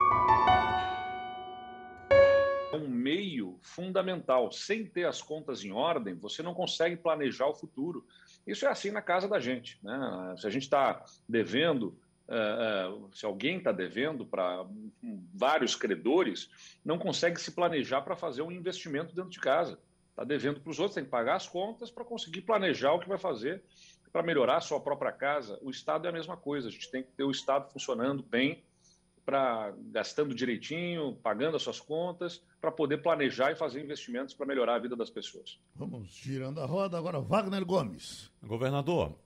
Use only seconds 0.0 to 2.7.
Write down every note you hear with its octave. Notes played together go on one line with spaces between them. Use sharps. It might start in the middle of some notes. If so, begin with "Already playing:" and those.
Already playing: C#6 D6
B5
A5
F#5
C#5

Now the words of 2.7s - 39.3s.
um meio fundamental. Sem ter as contas em ordem, você não consegue planejar o futuro. Isso é assim na casa da gente. Né? Se a gente está devendo Uh, uh, se alguém está devendo para vários credores, não consegue se planejar para fazer um investimento dentro de casa. Está devendo para os outros, tem que pagar as contas para conseguir planejar o que vai fazer para melhorar a sua própria casa. O Estado é a mesma coisa, a gente tem que ter o Estado funcionando bem para gastando direitinho, pagando as suas contas, para poder planejar e fazer investimentos para melhorar a vida das pessoas. Vamos girando a roda agora, Wagner Gomes. Governador,